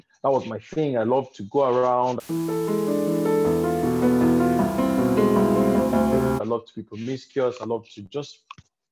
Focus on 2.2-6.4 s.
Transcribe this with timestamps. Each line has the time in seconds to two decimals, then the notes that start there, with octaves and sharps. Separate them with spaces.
2.29 E3
2.48 A4
2.67 G#3
2.87 D4
3.07 E3
3.25 A4
3.45 E2
3.63 F4
3.83 B2
4.02 B3
4.21 E2
4.40 F4
4.59 C2
4.78 C4
4.98 B2
5.17 G#3
5.36 C2
5.56 C4
5.75 D2
5.93 D2
6.12 C3